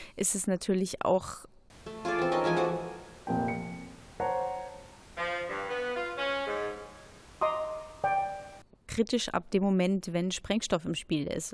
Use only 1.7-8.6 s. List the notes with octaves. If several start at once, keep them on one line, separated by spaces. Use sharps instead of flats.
A3
F4 G#4 A4 D5
E3 C4
C#4 D#4 A#4 D#5
E3 F3 G#3 G#5
F#4 A4 D5 F#5
F1 A#2 G5
C#7
C5 C#5 F#5 A5 A#5
F3
G2
B3
F4
C#4
G#2
D#5 A#5 C6 D6 D#6
D5 G5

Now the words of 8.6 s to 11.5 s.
kritisch ab dem Moment, wenn Sprengstoff im Spiel ist.